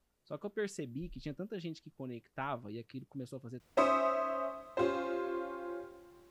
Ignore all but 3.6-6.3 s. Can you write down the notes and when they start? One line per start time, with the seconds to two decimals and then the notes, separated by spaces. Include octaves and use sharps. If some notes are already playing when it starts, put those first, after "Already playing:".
3.77 C#4 C5 E5 D#6 C#7
4.77 C#4 F4 G4 C5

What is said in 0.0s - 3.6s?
Só que eu percebi que tinha tanta gente que conectava e aquilo começou a fazer